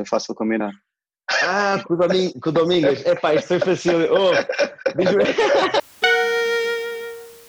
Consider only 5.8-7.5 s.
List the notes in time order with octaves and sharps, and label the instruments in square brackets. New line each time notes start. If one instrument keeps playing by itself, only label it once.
[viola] A#4 [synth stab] F#5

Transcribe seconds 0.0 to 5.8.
fácil combinar. Ah, com o, Domingo, com o Domingas, é pá, isto foi fácil. Oh,